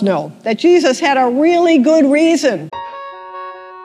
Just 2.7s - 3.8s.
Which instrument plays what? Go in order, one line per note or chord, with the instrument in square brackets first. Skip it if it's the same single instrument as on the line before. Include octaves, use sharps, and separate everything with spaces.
[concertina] C#5 [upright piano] A#5
[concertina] C#5
F#4
C#5
F#4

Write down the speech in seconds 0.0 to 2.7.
know, that Jesus had a really good reason